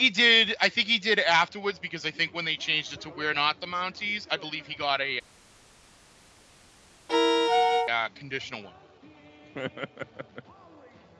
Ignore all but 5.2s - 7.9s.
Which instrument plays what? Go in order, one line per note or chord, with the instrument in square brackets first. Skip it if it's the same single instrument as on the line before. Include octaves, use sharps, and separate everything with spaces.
[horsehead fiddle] E4 [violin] A#4
[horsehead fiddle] F#5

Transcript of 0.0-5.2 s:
he did. I think he did afterwards because I think when they changed it to "We're Not the Mounties," I believe he got a